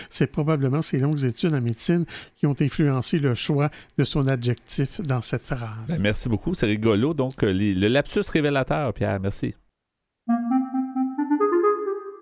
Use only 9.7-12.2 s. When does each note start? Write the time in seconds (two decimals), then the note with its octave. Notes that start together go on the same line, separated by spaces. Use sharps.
10.28 A#3
10.50 C4
10.73 C4
10.95 C4
11.18 D4
11.30 D4
11.40 G#4
11.52 F4
11.63 G#4
11.86 G4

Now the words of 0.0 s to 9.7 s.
C'est probablement ces longues études en médecine qui ont influencé le choix de son adjectif dans cette phrase. Ben, merci beaucoup, c'est rigolo. Donc, euh, les- le lapsus révélateur, Pierre, merci.